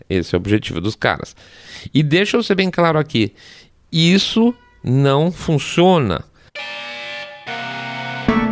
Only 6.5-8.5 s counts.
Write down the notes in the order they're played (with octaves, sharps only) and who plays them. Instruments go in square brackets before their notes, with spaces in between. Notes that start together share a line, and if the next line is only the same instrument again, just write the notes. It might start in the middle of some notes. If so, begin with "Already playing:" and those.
[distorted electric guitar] D5 G#5
[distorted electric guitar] C3 E3 [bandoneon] A#3 F#5
[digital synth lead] A3 [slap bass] A#3 [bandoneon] D5 E5 C#6